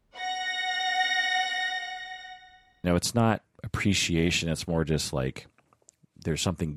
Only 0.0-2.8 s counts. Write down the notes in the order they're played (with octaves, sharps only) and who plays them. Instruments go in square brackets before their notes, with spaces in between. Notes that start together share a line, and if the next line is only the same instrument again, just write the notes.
[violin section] F#5 A#6